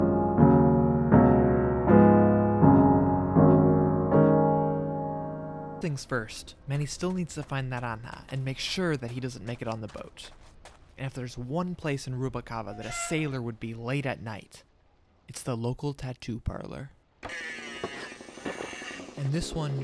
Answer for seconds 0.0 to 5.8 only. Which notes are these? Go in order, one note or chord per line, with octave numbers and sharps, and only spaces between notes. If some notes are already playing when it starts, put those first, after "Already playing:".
Already playing: G#1 F#2 F3 G#3 C#4
D#2 C#3 F#3
C#2 B2 F#3
G#2 F3 G#3 B3
G#1 F#2 C#3 G#3
G#1 F#2 D#3 F#3 C#4
D#3 G#3 C#4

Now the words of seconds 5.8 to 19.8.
things first, Manny still needs to find Naranja and make sure that he doesn't make it on the boat. And if there's one place in Rubacava that a sailor would be late at night, it's the local tattoo parlor. And this one